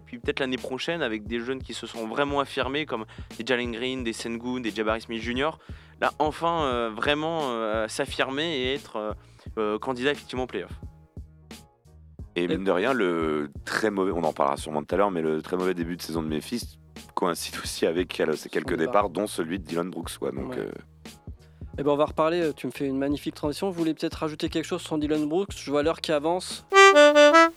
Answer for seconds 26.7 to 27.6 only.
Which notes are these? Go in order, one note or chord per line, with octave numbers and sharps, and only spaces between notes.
G4
D4
D4
E4